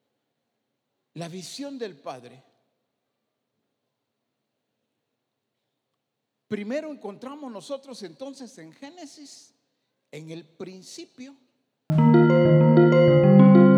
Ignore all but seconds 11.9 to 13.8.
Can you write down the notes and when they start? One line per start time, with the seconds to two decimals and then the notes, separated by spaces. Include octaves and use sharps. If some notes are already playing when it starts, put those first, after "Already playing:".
Already playing: D#3
11.98 A#3
12.14 F4
12.30 C5
12.45 D#3
12.61 A#3
12.77 F4
12.92 C5
13.08 D3
13.23 G3
13.39 C4
13.55 F4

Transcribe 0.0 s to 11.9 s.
la visión del Padre, primero encontramos nosotros entonces en Génesis en el principio